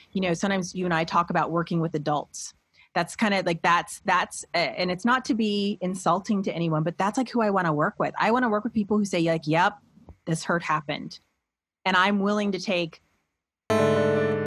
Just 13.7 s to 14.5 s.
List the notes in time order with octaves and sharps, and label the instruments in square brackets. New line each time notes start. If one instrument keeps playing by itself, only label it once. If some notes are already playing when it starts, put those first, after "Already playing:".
Already playing: [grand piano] G#2 [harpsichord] A3
[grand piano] D3
D3
D4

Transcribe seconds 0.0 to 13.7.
you know, sometimes you and I talk about working with adults. That's kind of like that's that's and it's not to be insulting to anyone, but that's like who I want to work with. I want to work with people who say like, "Yep, this hurt happened." And I'm willing to take